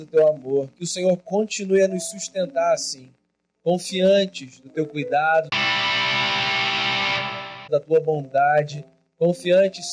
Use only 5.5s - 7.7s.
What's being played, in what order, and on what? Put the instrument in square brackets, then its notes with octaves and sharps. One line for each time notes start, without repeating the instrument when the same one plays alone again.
[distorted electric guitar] G3 E4